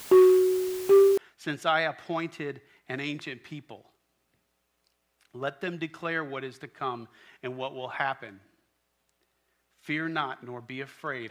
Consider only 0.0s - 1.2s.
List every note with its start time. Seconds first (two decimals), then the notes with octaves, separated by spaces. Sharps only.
0.11 F#4
0.89 G4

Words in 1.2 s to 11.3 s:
since I appointed an ancient people. Let them declare what is to come and what will happen. Fear not, nor be afraid.